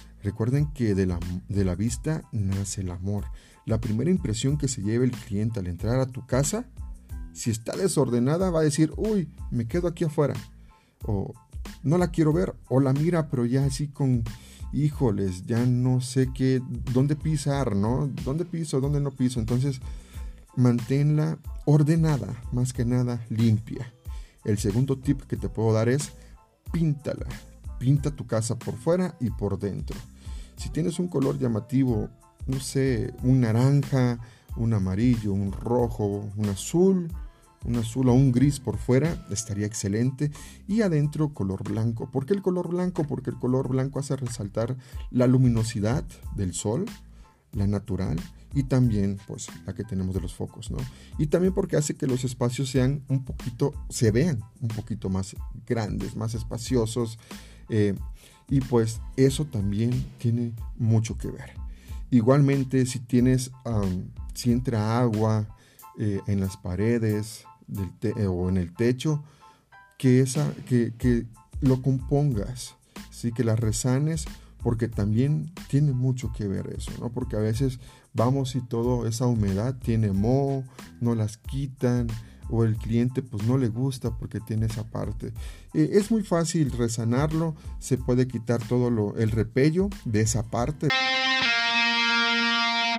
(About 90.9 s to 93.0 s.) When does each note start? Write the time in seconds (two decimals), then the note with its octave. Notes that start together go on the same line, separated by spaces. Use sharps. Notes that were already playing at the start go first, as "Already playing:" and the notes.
Already playing: C4
91.42 C4
91.45 A#3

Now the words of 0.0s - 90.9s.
Recuerden que de la, de la vista nace el amor. La primera impresión que se lleve el cliente al entrar a tu casa, si está desordenada, va a decir, uy, me quedo aquí afuera. O no la quiero ver. O la mira, pero ya así con, híjoles, ya no sé qué, dónde pisar, ¿no? ¿Dónde piso? ¿Dónde no piso? Entonces, manténla ordenada, más que nada limpia. El segundo tip que te puedo dar es píntala. Pinta tu casa por fuera y por dentro. Si tienes un color llamativo, no sé, un naranja, un amarillo, un rojo, un azul, un azul o un gris por fuera, estaría excelente. Y adentro color blanco. ¿Por qué el color blanco? Porque el color blanco hace resaltar la luminosidad del sol, la natural, y también pues la que tenemos de los focos, ¿no? Y también porque hace que los espacios sean un poquito, se vean un poquito más grandes, más espaciosos. Eh, y pues eso también tiene mucho que ver. Igualmente, si tienes, si entra agua eh, en las paredes eh, o en el techo, que, esa, que, que lo compongas, ¿sí? que la resanes, porque también tiene mucho que ver eso, ¿no? Porque a veces vamos y todo esa humedad tiene moho, no las quitan, o el cliente pues no le gusta porque tiene esa parte. Eh, es muy fácil resanarlo, se puede quitar todo lo, el repello de esa parte,